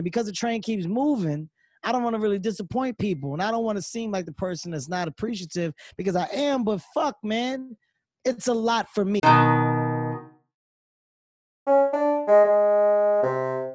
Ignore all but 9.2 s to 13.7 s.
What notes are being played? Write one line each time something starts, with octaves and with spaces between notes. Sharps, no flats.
B2 D#3
C#4
D4
G#3
G#3
C3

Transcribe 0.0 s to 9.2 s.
And because the train keeps moving, I don't want to really disappoint people. And I don't want to seem like the person that's not appreciative because I am, but fuck, man it's a lot for me.